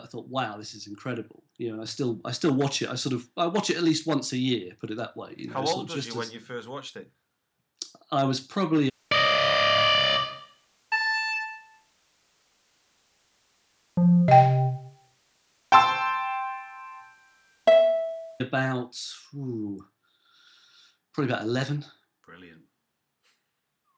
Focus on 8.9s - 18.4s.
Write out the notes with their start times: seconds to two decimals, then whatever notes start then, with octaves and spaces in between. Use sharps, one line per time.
9.12 D5 D#5
10.92 A5
13.97 F3
14.28 C3 D#5 G5
15.72 G5 A5 C6 E6
17.67 E5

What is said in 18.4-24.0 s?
about ooh, probably about eleven. Brilliant.